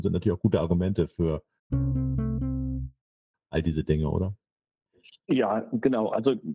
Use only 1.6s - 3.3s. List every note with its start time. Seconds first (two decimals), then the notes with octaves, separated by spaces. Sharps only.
1.72 C2 C3 C#4
1.95 C4
2.18 A3
2.41 C4